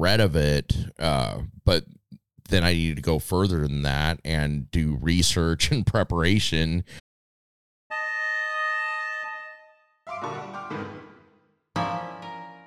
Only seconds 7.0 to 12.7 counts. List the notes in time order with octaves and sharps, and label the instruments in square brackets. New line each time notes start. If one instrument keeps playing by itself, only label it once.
[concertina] D#5 A5
[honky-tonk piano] E5 F5 C6 D6 D7
A#2 D3 G3 A5 C#6
G3 F#5
G5 C6 D6 F6
F#1 F2 G#2 D#3 A4 B4
[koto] F3 A#3 C#4 E4 D5 E5
A#4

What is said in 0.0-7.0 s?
rid of it. Uh, but then I needed to go further than that and do research and preparation